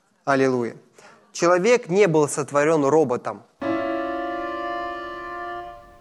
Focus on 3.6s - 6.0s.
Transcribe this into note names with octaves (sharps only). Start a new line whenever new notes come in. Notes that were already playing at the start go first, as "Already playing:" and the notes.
C#4 E4 F4 D5